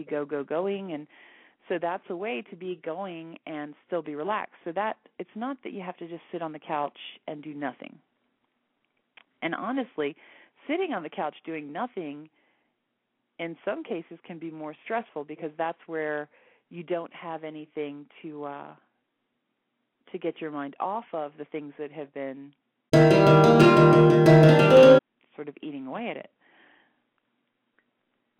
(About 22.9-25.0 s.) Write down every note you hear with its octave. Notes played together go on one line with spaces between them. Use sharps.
D#3 E4
G3
D#3
A#3
G3 F4
D#3
D#3
D#3
D#3 E4
D#3
D4
G3
C4
G3
C#4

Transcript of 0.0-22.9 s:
go go going and so that's a way to be going and still be relaxed. So that it's not that you have to just sit on the couch and do nothing. And honestly, sitting on the couch doing nothing in some cases can be more stressful because that's where you don't have anything to uh to get your mind off of the things that have been